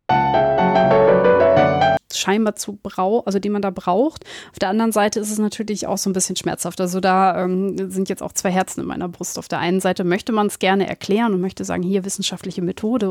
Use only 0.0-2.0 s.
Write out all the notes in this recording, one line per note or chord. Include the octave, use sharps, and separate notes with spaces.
C#2 F#5 A5
C#3 E5 G5
F#3 F#5 A5
E5 G5
C#2
A4 C#5
F#3 B4 D5
B4 D5
F#2
C#5 E5
D3 D5 F#5
E5 G5